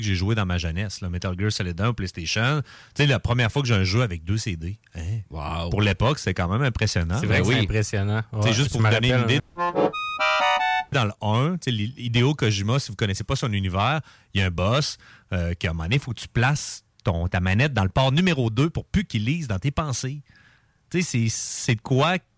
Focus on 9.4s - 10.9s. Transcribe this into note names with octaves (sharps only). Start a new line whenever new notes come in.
F3 F4
G#2 D3 E3 F#3
D#6
D#5 G5 B5 D6 E6 F6
D5 F#5 A#5 B5 D#6
F#5 A5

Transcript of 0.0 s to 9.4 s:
j'ai joué dans ma jeunesse. Là. Metal Gear Solid 1 au PlayStation. Tu sais, la première fois que j'ai un jeu avec deux CD. Hein? Pour l'époque, c'était quand même impressionnant. C'est vrai que c'est impressionnant. Tu sais, Ouais, juste pour me vous donner une idée, hein.